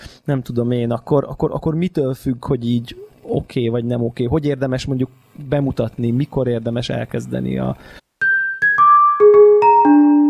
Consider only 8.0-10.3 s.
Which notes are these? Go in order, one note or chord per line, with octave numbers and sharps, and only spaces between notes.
G6
G#6
D6
G#4
G#4
A#5
D4